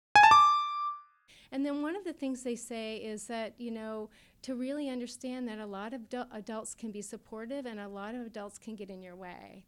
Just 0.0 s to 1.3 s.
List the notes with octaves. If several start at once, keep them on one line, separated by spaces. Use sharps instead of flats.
G#5
A5
D6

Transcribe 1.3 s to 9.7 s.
And then one of the things they say is that, you know, to really understand that a lot of du- adults can be supportive and a lot of adults can get in your way.